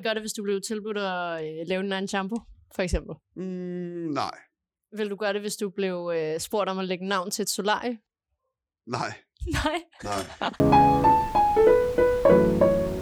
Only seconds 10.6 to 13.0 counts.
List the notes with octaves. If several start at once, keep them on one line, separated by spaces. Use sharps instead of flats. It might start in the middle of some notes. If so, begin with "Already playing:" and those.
Already playing: E2 C#3 G#3
G#5
A5
G#5
A4
B4
B4
C#5
F#2 E3 A3 B4
C#5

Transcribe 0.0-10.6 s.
gøre det, hvis du blev tilbudt at øh, lave din egen shampoo, for eksempel? Mm, nej. Vil du gøre det, hvis du blev øh, spurgt om at lægge navn til et solarie? Nej. Nej. Nej.